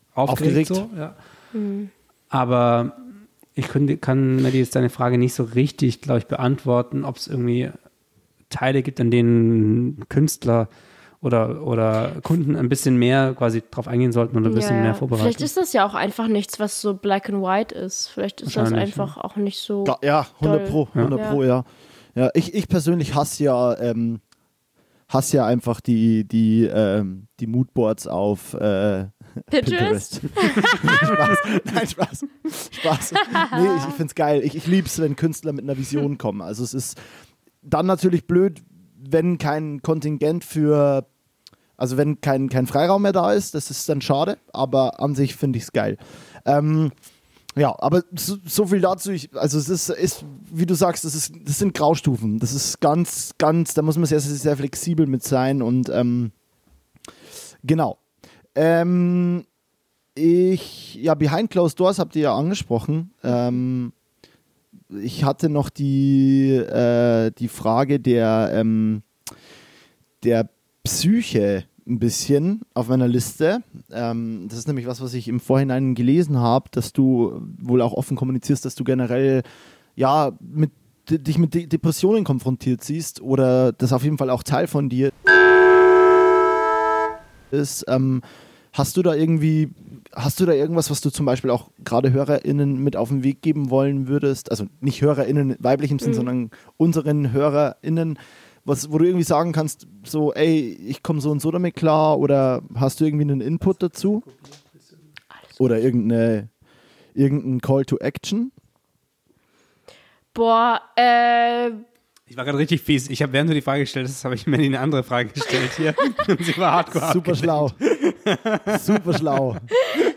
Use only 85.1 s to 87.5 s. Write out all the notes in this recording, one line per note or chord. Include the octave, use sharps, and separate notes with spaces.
E4 F#4 A4 G6 G#6